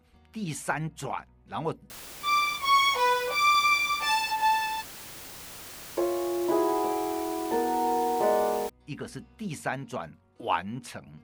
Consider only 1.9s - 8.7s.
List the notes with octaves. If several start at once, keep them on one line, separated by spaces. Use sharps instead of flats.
D6
C#6
B4
D6
A5
A5
F4 C#5 E5 G#5
E4 F#4 G#4 E5
D6
B3 A#4 A5
G#3 D5 E5 F#5